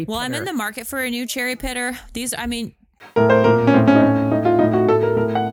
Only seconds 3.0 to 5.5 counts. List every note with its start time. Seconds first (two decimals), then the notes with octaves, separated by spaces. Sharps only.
3.16 A2 A#4
3.30 C5
3.44 A#2 A#4
3.67 C#4
3.74 A2 C4
3.88 C#4
3.95 D#4
4.02 A2 C#4
4.31 A2 D#4
4.45 F4
4.59 A2 D#4
4.73 F#4
4.87 A2 A4
5.03 A#4
5.16 A2 A#4
5.35 F#5